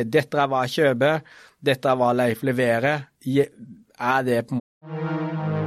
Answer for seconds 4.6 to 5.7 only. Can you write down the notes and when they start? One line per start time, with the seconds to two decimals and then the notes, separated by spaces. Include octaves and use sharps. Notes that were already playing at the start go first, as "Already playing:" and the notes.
4.82 D#3 E3 A#4
5.28 G#2 D#3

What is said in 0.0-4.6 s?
dette er hva jeg kjøper, dette er hva Leif leverer. Er det på en